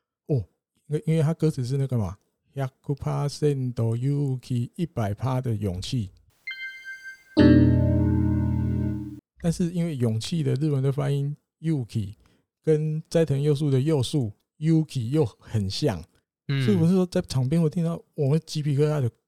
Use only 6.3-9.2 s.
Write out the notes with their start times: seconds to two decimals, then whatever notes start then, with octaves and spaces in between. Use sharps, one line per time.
6.47 G6 C7
7.37 F2 B2 G#3 D4 D#4